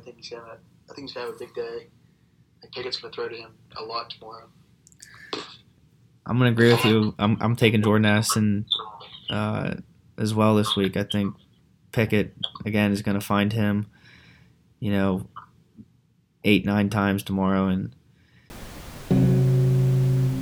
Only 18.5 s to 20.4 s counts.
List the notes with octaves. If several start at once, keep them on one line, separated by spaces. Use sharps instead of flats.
C3 F#3